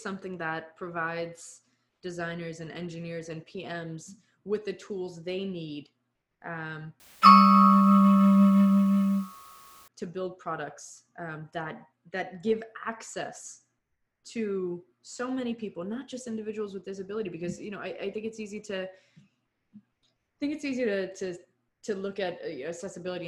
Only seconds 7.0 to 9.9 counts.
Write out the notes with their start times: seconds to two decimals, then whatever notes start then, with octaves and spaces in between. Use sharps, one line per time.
7.23 G3 C#6 D#6 E6